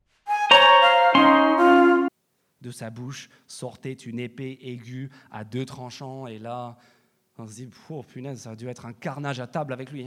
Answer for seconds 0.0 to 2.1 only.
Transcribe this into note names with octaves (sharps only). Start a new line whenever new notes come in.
G#5
C5 C#5 A#5 C#6
F5
C#4 D#4 C6
F4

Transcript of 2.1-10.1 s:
De sa bouche sortait une épée aiguë à deux tranchants, et là, on se dit, oh punaise, ça a dû être un carnage à table avec lui.